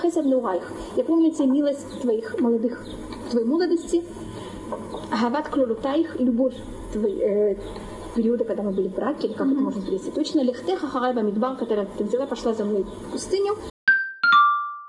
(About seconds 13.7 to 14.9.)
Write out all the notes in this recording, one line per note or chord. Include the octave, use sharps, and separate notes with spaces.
G6
F6
D6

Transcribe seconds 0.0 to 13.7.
нурайх. Я помню тебе милость твоих молодых, твоей молодости. Агават клолутайх, любовь твой, э, периода, когда мы были в браке, или как это можно перевести точно. Лехтеха харайба мидбар, которая ты взяла, пошла за мной в пустыню.